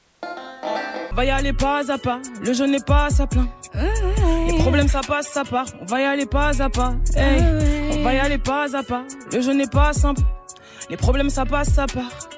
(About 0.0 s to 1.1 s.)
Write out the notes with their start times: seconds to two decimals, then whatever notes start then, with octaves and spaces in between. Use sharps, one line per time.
0.23 F4
0.37 C4
0.63 D#3 E3 A3
0.75 C4 D4 G4
0.94 E3 C5